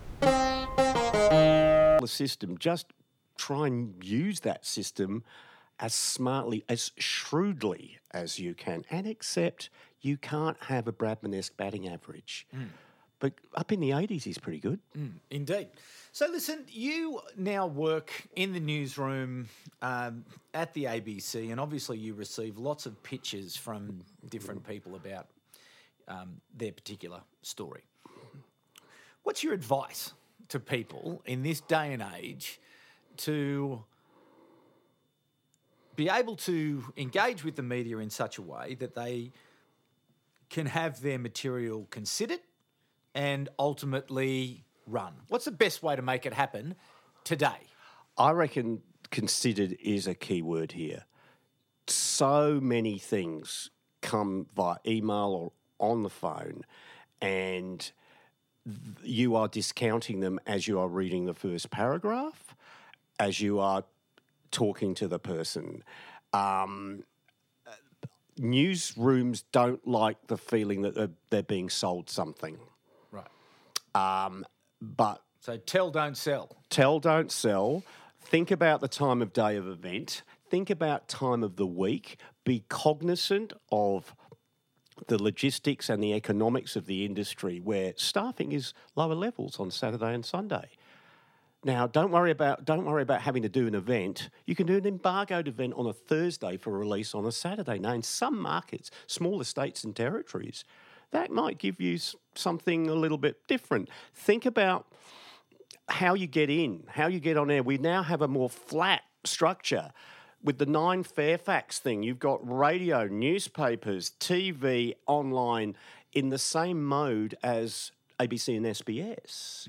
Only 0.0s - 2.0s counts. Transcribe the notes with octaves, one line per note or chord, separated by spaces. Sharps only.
C#4
C4
C4
A#3
G#3
D#3